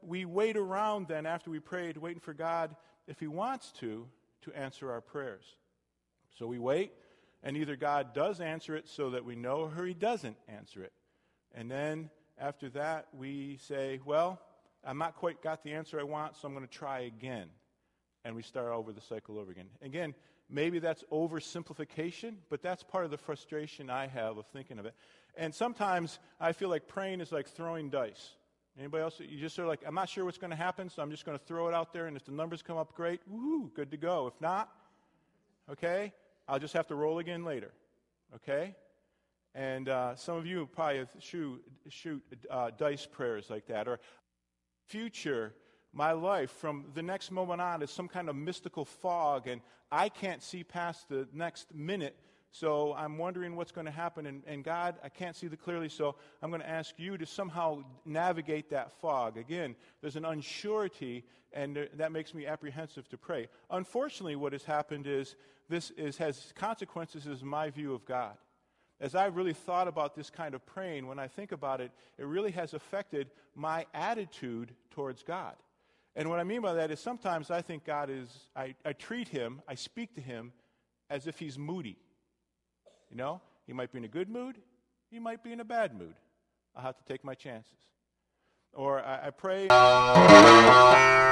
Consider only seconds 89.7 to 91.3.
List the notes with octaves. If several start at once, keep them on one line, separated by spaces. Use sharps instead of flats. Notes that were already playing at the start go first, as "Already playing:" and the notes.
Already playing: B2
F2
G2
A2
B2
C3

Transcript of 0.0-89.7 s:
we wait around then after we prayed, waiting for God, if He wants to, to answer our prayers. So we wait, and either God does answer it so that we know, or He doesn't answer it. And then after that, we say, Well, I'm not quite got the answer I want, so I'm going to try again. And we start over the cycle over again. Again, Maybe that's oversimplification, but that's part of the frustration I have of thinking of it. And sometimes I feel like praying is like throwing dice. Anybody else? You just sort of like, I'm not sure what's going to happen, so I'm just going to throw it out there, and if the numbers come up great, woohoo, good to go. If not, okay? I'll just have to roll again later, okay? And uh, some of you probably shoot, shoot uh, dice prayers like that. Or future, my life from the next moment on is some kind of mystical fog, and I can't see past the next minute. So I'm wondering what's going to happen. And, and God, I can't see the clearly, so I'm going to ask you to somehow navigate that fog. Again, there's an unsurety, and that makes me apprehensive to pray. Unfortunately, what has happened is this is, has consequences, is my view of God as I've really thought about this kind of praying, when I think about it, it really has affected my attitude towards God. And what I mean by that is sometimes I think God is, I, I treat him, I speak to him as if he's moody. You know, he might be in a good mood, he might be in a bad mood. I'll have to take my chances. Or I, I pray